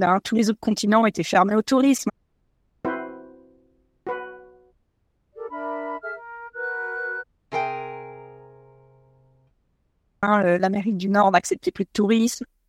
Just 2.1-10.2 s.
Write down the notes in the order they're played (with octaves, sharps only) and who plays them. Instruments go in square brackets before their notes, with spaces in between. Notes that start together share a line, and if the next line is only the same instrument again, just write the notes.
[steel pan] C4 E4 F#4 B4 C5
F#4 B4
[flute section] G4 A4 A#4 D5
D4 A#4 E5 B5
G#4 A4 E5 F6
A#4
F#4 A#4 B4 F#6
[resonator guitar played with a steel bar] C3 G#4 A#4 G5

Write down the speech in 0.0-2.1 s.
Hein. Tous les autres continents étaient fermés au tourisme.